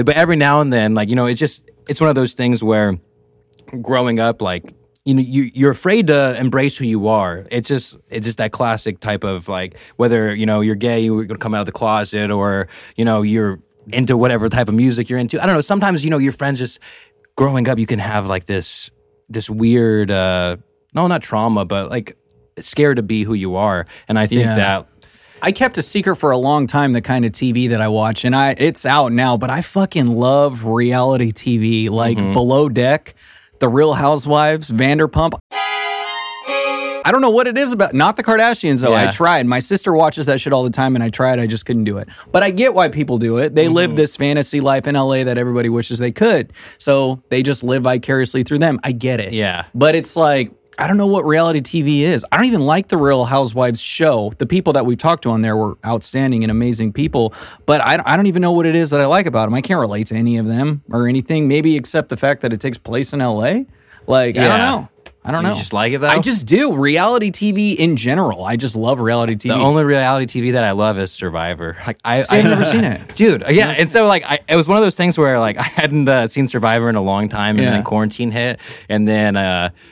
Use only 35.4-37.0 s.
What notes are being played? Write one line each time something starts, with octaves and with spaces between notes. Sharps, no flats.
G#4 F5 G5 B5 F#6
A#5 C6
C#4 G#4 C5 C#5 D#6 D7